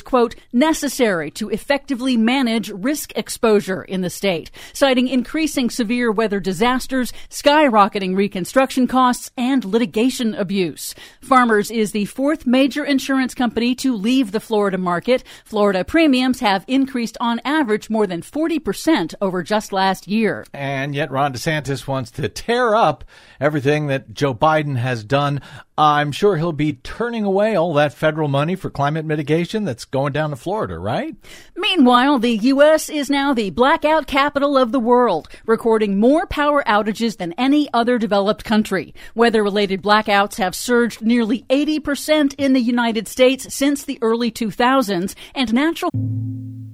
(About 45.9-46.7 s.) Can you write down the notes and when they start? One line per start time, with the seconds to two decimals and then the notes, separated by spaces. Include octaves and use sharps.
45.94 A2 C4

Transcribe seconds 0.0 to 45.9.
quote, necessary to effectively manage risk exposure in the state, citing increasing severe weather disasters, skyrocketing reconstruction costs, and litigation abuse. Farmers is the fourth major insurance company to leave the Florida market. Florida premiums have increased on average more than 40% over just last year. And yet Ron DeSantis wants to tear up everything that Joe Biden has done. I'm sure he'll be turning away all that federal money for climate mitigation that's going down to Florida, right? Meanwhile, the U.S. is now the blackout capital of the world, recording more power outages than any other developed country. Weather related blackouts have surged nearly 80% in the United States since the early 2000s, and natural